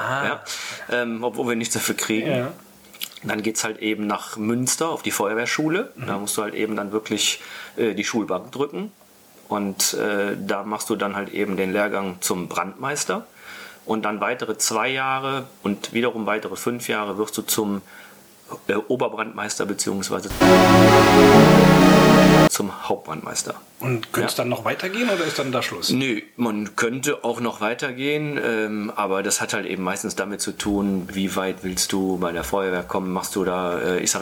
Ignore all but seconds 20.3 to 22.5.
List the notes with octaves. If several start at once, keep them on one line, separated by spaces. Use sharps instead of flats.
A2 F#3 C#4 E4 F#4
G#4
D#3 F#3 A3 C#4
D#5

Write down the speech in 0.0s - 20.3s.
Ah. ja, ähm, obwohl wir nichts dafür kriegen. Ja. Dann geht es halt eben nach Münster auf die Feuerwehrschule. Da musst du halt eben dann wirklich äh, die Schulbank drücken. Und äh, da machst du dann halt eben den Lehrgang zum Brandmeister. Und dann weitere zwei Jahre und wiederum weitere fünf Jahre wirst du zum Oberbrandmeister bzw.